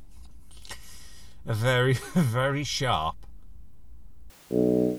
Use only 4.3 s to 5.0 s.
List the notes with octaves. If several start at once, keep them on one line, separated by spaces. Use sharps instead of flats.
B1